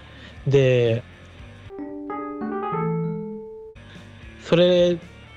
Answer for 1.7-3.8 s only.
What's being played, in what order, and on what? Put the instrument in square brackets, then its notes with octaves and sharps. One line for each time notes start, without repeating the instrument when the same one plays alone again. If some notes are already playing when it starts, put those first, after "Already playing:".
Already playing: [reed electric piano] G4
[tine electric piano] D4
[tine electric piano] D4 [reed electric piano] G#4
[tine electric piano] A3 [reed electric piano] F#4
[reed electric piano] G4
G#4
[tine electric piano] E3 [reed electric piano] A4
[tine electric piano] G#3